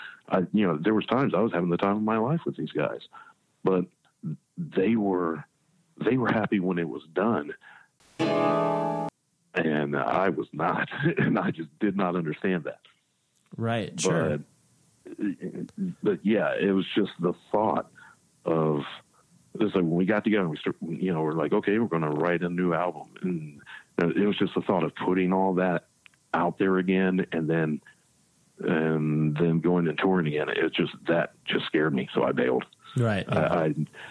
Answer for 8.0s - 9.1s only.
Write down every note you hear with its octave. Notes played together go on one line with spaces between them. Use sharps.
E3 G#3 A3 D4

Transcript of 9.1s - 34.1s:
and I was not and I just did not understand that. Right. Sure. But but yeah, it was just the thought of it was like when we got together, we start, you know, we're like, okay, we're going to write a new album, and it was just the thought of putting all that out there again, and then and then going and touring again. It just that just scared me, so I bailed. right. I, I,